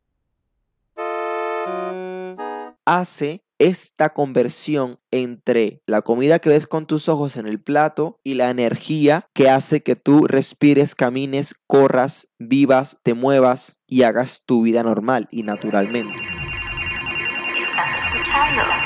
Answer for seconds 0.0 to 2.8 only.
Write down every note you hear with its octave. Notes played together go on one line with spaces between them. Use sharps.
F4 A4 D#5
F#3
B3 D#4 G#4 A#5